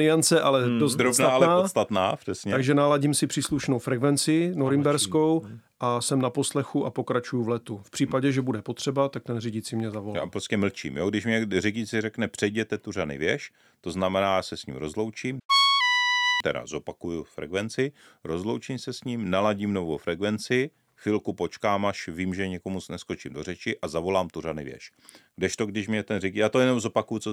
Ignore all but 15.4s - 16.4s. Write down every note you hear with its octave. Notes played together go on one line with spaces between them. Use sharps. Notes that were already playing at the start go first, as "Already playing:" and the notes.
C#6
B5